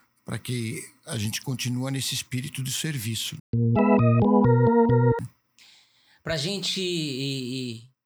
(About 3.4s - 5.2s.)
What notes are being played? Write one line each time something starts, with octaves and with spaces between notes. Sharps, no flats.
A#2
G#3 B3 E5
A#2 D#5
G#3 B3
B2 A#4
A#3
B2 A#4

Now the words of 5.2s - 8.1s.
Né? Para a gente ir, ir,